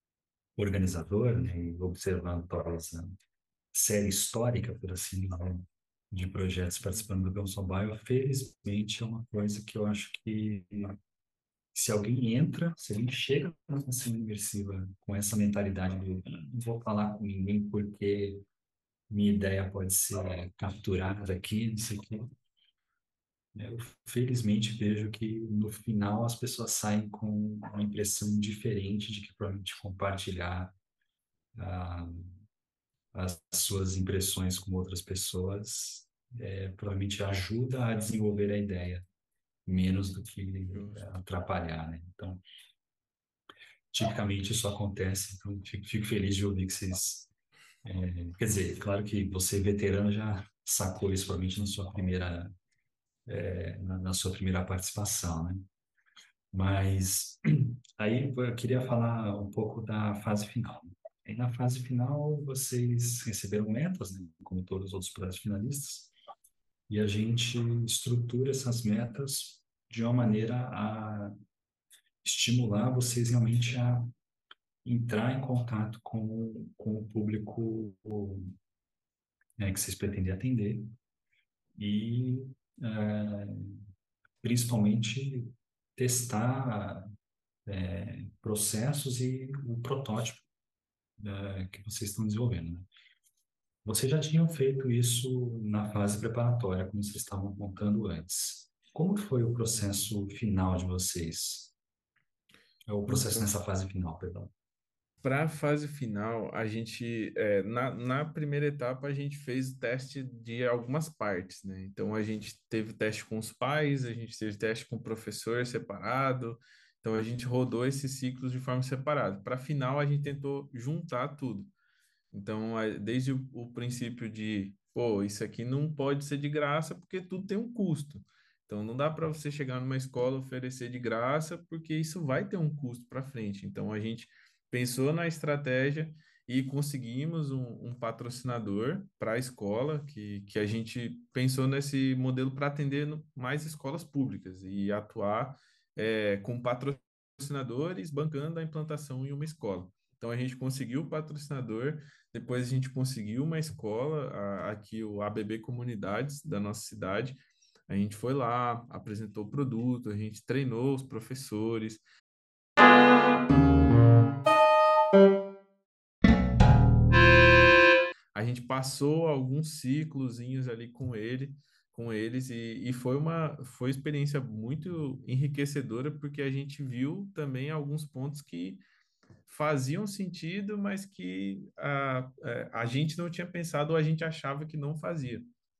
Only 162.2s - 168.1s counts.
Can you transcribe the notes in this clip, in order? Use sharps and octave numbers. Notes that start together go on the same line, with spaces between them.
D3 G#3 B3 D4 F4
D#2 C#3
A#2
D#5 A5
G3
B1 A3
D#1 C#3
E4 F4 C5